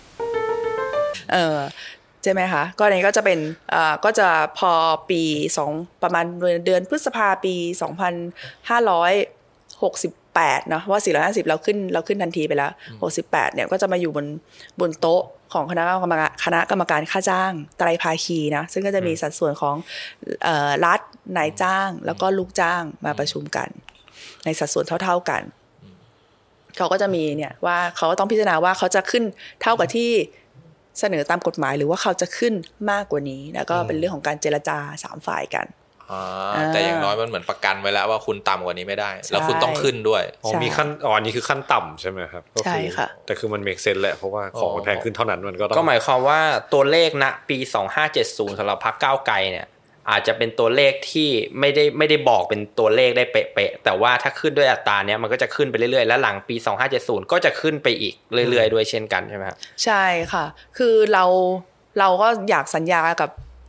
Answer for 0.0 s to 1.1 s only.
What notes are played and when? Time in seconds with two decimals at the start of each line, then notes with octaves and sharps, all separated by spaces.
0.20 A#4
0.34 A4
0.49 A#4
0.64 A4
0.78 C5
0.93 D5